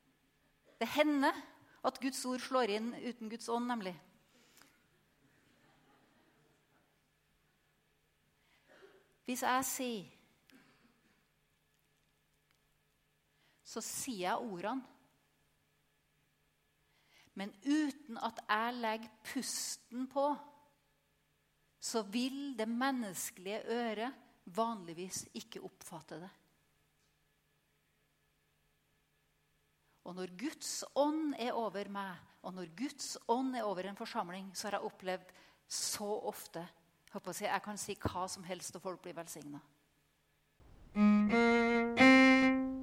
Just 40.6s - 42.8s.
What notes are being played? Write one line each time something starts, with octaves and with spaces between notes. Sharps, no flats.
G#3
A#3
C4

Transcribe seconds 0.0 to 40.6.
Det hender at Guds ord slår inn uten Guds ånd, nemlig. Hvis jeg sier Så sier jeg ordene. Men uten at jeg legger pusten på, så vil det menneskelige øret vanligvis ikke oppfatte det. Og når Guds ånd er over meg, og når Guds ånd er over en forsamling, så har jeg opplevd så ofte jeg, jeg kan si hva som helst, og folk blir velsigna.